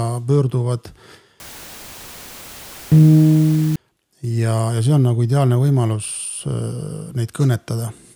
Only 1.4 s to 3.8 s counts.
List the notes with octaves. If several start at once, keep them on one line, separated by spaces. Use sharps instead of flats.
D#3